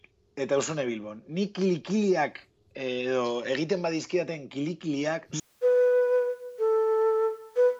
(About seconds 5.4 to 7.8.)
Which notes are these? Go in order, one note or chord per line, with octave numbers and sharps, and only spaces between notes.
B4
A4
B4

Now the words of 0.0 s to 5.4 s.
eta usune bilbon. Ni kilikiliak edo egiten badizkidaten kilikiliak mm.